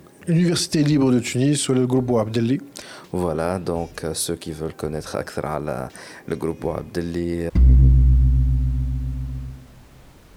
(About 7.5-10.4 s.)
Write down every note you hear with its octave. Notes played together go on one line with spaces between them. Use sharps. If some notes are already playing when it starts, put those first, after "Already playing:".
B1 C3